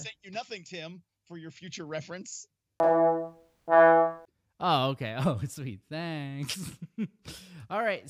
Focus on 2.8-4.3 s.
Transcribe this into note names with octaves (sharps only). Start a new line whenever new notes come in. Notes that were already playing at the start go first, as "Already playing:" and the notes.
Already playing: E3
E3